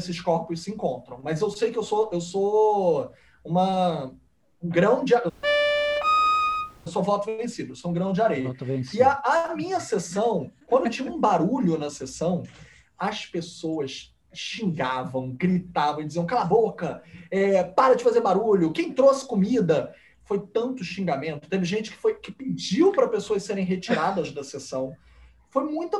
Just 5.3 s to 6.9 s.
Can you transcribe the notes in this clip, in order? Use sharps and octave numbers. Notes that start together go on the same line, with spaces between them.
D5
D#6